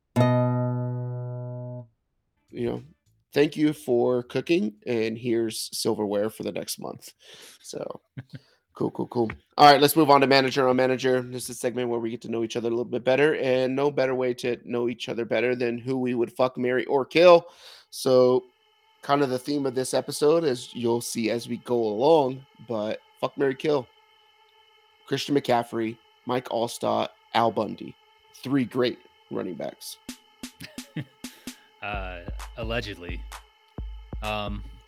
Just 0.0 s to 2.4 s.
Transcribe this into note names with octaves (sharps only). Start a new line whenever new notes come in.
B2 D#5